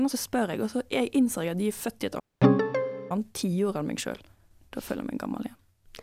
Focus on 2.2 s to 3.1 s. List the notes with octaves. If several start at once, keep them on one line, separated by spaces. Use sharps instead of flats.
C3 G3 C4 C#4 G#4
A4
C5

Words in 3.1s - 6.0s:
annet tiår enn meg sjøl. Da føler jeg meg gammel igjen.